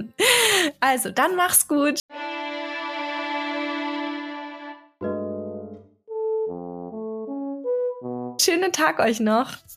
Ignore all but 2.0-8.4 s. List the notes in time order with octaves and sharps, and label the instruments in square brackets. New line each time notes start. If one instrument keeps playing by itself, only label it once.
[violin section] D4 E4
[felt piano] G2 G#3 A3 [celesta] F#4 B4 D#5
[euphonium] A4
F2
A3
C#4
B4
B2